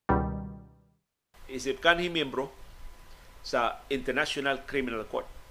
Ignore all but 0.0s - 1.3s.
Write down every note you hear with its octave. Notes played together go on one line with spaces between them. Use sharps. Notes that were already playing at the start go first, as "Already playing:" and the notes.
C#2 B2 D#3 G3